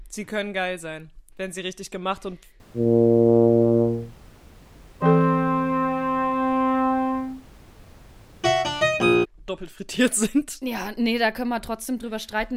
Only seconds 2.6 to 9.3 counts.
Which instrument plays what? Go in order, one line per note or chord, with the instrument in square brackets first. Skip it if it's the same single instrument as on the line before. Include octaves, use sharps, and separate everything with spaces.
[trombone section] A#2
[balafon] E3 A4 [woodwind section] C4 [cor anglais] C5
[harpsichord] F#4 E5
D4
D#5
A#1 D#6